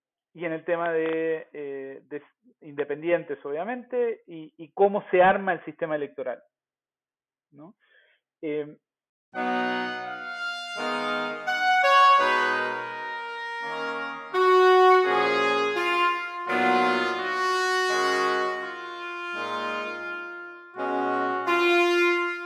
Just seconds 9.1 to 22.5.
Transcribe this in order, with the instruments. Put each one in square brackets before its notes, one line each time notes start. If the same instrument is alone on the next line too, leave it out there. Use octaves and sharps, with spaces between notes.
[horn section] B2 F#3 B3 D#4 F#5
F5
D#3 G#3 B3 D#4
F#5
C#5
B2 G#3 D#4 B4
A#4
D#3 A#3 C#4
F#4
A#2 F3 A#3 C#4 G#4
F4
A#2 F#3 B3 D#4 F4
F#4
D#3 G#3 C#4
F4
A#2 G#3 D#4
B2 G#3 C#4 F#4
F4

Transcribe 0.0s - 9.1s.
y en el tema de, eh, independientes, obviamente, y, cómo se arma el sistema electoral. Eh,